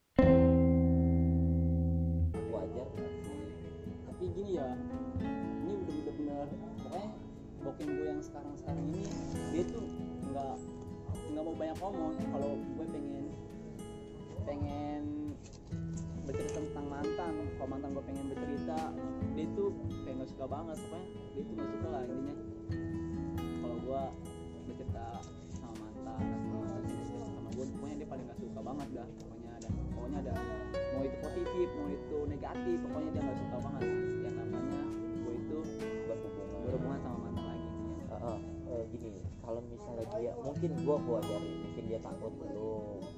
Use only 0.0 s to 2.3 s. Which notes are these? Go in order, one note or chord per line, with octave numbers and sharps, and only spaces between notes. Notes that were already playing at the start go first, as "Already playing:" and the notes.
E2 C4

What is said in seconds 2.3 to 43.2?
wajar nggak sih? Tapi gini ya ini udah udah bener pokoknya booking gue yang sekarang sekarang ini dia tuh nggak nggak mau banyak ngomong. Kalau gue pengen pengen bercerita tentang mantan kalau mantan gue pengen bercerita dia tuh kayak nggak suka banget pokoknya dia tuh nggak suka lah intinya. Kalau gue bercerita sama mantan paling nggak suka banget dah pokoknya ada pokoknya ada mau itu positif mau itu negatif pokoknya dia nggak suka banget yang namanya gue itu berhubungan berhubungan sama mantan lagi Heeh, eh, gini kalau misalnya dia mungkin gua gua wajarin mungkin dia takut ada